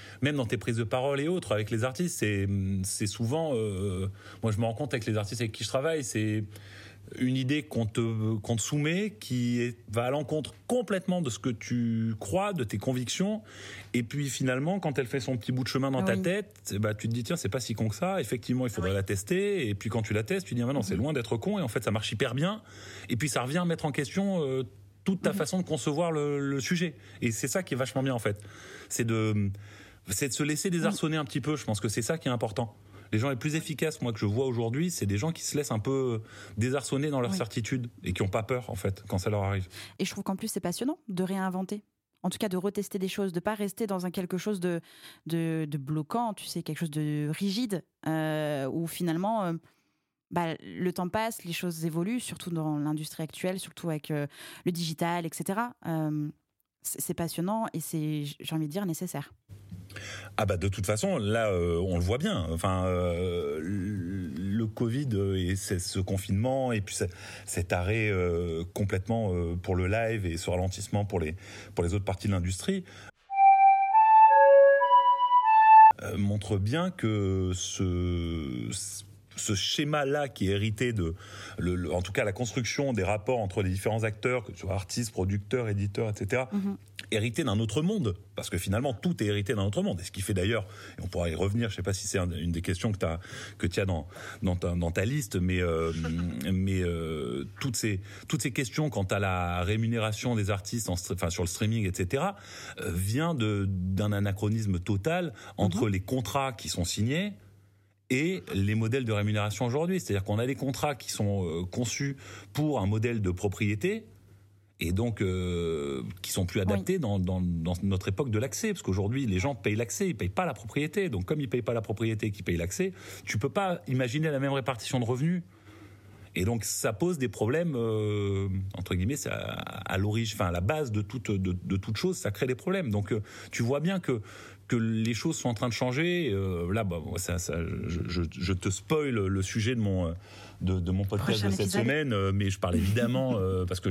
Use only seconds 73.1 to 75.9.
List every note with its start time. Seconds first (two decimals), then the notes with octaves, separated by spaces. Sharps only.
73.30 G5
73.90 A5
74.28 C#5
74.79 B5
75.43 A5